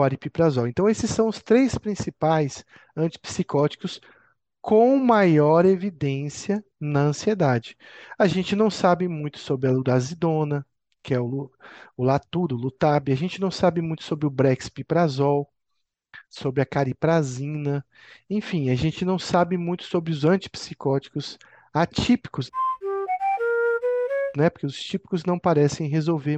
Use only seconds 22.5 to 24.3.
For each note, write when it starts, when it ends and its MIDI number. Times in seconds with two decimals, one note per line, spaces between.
22.54 22.71 84
22.82 23.04 67
23.07 23.14 78
23.19 23.37 79
23.38 23.76 70
23.82 24.06 71
24.08 24.26 73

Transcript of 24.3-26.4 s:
né? Porque os típicos não parecem resolver